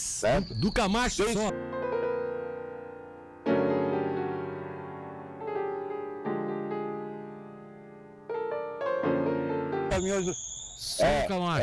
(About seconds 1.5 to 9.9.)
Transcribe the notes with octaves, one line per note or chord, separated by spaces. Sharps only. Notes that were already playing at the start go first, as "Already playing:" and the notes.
Already playing: F2 D3 F3 A#3 C5
C5
B4
A#4
B4
G2 D3 F#3 A3 C#4 A#4
G#4
G4
F#4
A4
G#4
G4
G#4
D3 F3 G#3 G4
G4
G#4
A#4
A4
D5
C#5
C5
F#2 D3 F3 A#3 C#4 C5
A#4
A4
G4